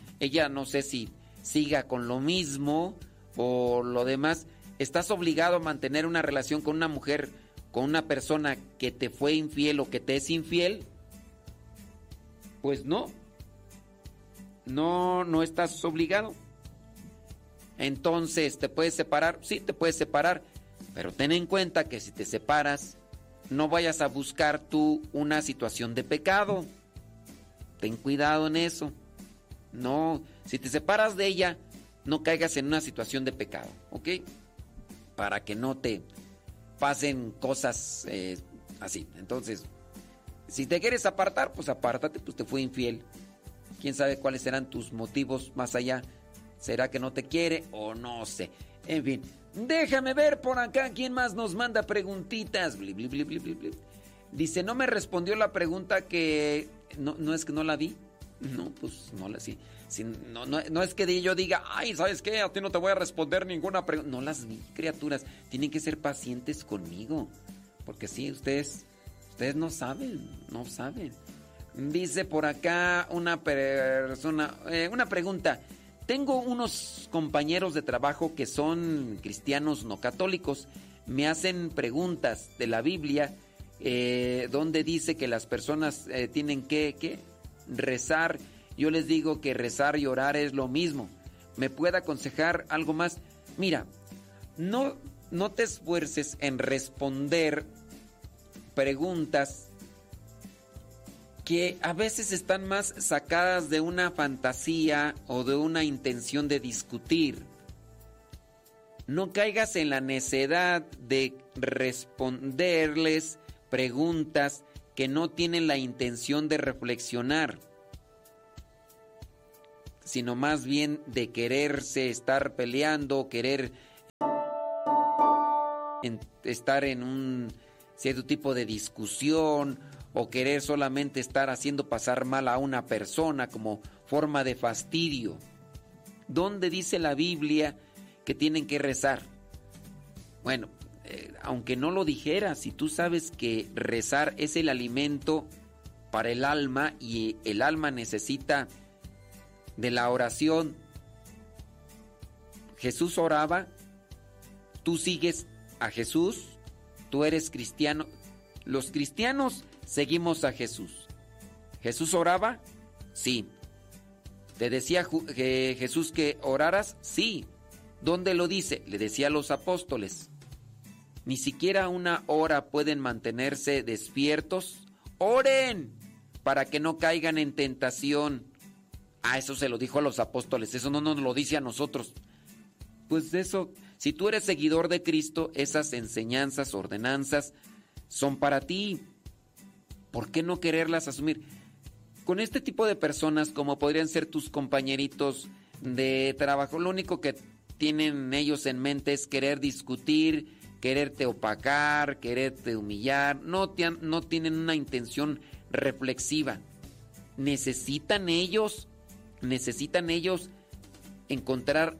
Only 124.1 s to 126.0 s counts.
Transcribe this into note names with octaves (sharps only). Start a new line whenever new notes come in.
D4 E5
D4
D4 D6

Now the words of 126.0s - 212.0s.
estar en un cierto tipo de discusión o querer solamente estar haciendo pasar mal a una persona como forma de fastidio. ¿Dónde dice la Biblia que tienen que rezar? Bueno, eh, aunque no lo dijera, si tú sabes que rezar es el alimento para el alma y el alma necesita de la oración. Jesús oraba, tú sigues a Jesús, tú eres cristiano. Los cristianos seguimos a Jesús. ¿Jesús oraba? Sí. ¿Te decía Jesús que oraras? Sí. ¿Dónde lo dice? Le decía a los apóstoles. Ni siquiera una hora pueden mantenerse despiertos. Oren para que no caigan en tentación. Ah, eso se lo dijo a los apóstoles, eso no nos lo dice a nosotros. Pues eso, si tú eres seguidor de Cristo, esas enseñanzas, ordenanzas, son para ti. ¿Por qué no quererlas asumir? Con este tipo de personas, como podrían ser tus compañeritos de trabajo, lo único que tienen ellos en mente es querer discutir, quererte opacar, quererte humillar, no, no tienen una intención reflexiva. Necesitan ellos, necesitan ellos encontrar